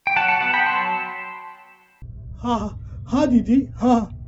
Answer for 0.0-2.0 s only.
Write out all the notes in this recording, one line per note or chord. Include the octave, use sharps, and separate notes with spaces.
G5
F#3 F#5 A5
F#5 A5
B3 F#5 A5
G5 B5
F#3 A5 C6